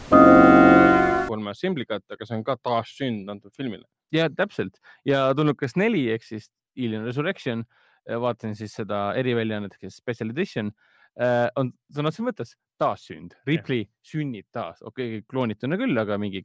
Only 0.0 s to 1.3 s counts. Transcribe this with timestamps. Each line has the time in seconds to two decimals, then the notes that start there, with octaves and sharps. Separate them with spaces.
0.11 F#1 C4 F4 F#4 C5 D#5 D#6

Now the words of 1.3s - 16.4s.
kolme Assembly Cut, aga see on ka taassünd antud filmile. ja täpselt ja tulnukas neli ehk siis Alien Resurrection, vaatasin siis seda eriväljaannet, kes Special Edition. äh, on sõna otseses mõttes taassünd, Ripley sünnib taas, okei okay,, kloonituna küll, aga mingi